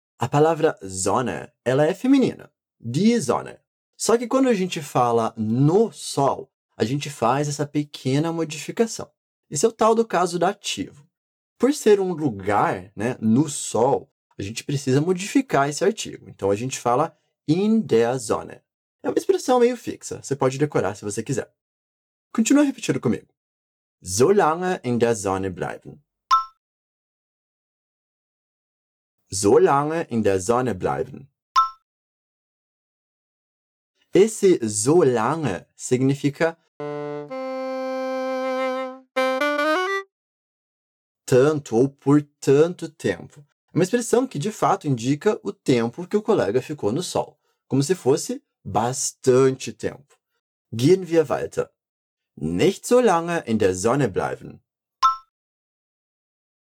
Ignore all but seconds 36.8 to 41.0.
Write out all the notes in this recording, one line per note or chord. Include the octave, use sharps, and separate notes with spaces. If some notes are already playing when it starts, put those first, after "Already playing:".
Already playing: D3
C4
C4
D4
D4
D#4
F#4
G4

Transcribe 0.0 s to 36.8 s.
A palavra Sonne, ela é feminina. Die Sonne. Só que quando a gente fala no sol, a gente faz essa pequena modificação. Esse é o tal do caso dativo. Por ser um lugar né, no Sol, a gente precisa modificar esse artigo. Então a gente fala in der Sonne. É uma expressão meio fixa, você pode decorar se você quiser. Continua repetindo comigo. So lange in der Sonne bleiben. So lange in der Sonne bleiben. Esse so lange significa